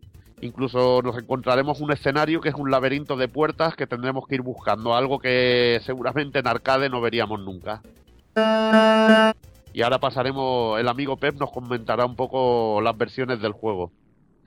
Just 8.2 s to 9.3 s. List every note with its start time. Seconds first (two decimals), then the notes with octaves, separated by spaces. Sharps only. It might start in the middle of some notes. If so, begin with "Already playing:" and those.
8.36 A3
8.73 A3
9.08 A3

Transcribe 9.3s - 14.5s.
Y ahora pasaremos, el amigo Pep nos comentará un poco las versiones del juego.